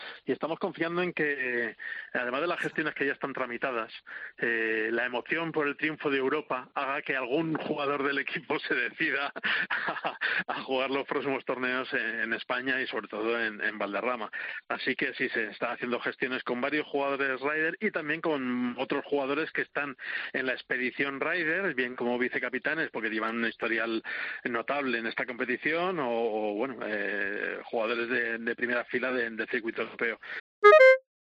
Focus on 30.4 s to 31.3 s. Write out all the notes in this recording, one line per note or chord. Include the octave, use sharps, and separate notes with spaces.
G#4
D#5
C5